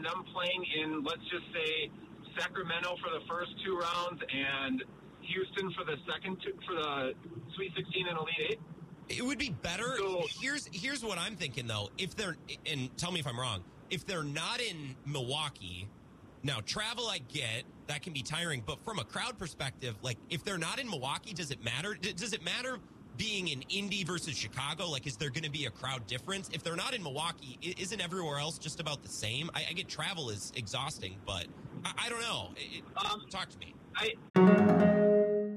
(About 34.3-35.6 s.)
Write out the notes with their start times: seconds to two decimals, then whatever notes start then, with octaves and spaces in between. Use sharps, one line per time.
34.36 F#3
34.47 G#3
34.58 G#2
34.69 F2
34.80 G#3